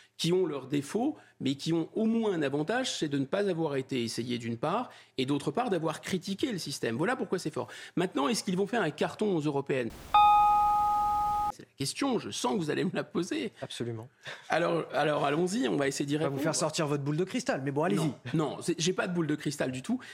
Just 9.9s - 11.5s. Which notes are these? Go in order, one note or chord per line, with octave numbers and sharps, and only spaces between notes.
G#5 D#6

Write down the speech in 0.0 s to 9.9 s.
qui ont leurs défauts, mais qui ont au moins un avantage, c'est de ne pas avoir été essayé d'une part, et d'autre part d'avoir critiqué le système. Voilà pourquoi c'est fort. Maintenant, est-ce qu'ils vont faire un carton aux européennes?